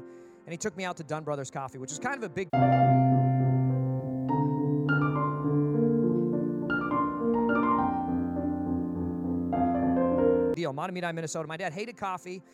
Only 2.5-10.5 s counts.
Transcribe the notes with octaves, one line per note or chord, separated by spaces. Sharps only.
C3 F5
D5
F5
C3
C3
C3
C4
C3
D3 A#5
D3
D3 F6
D6
D4 C6
D3
A#3
F3
D4
D4
F6
D6
D4 C6
A#3
A#5
D4 F6
D6
C6
A#5
F2 G5
F2
D4
F2
F2
F2
F2 F5
D5
F2
C5
D4
A#4